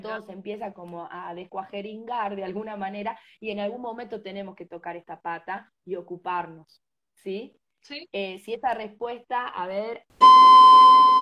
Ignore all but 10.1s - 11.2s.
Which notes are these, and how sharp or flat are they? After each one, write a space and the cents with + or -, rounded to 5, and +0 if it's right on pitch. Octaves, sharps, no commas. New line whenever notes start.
C6 -30